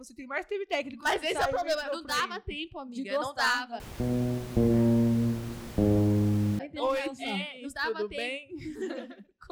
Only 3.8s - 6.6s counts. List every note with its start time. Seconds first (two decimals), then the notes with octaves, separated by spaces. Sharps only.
4.00 B2
4.57 A#2
5.78 G#2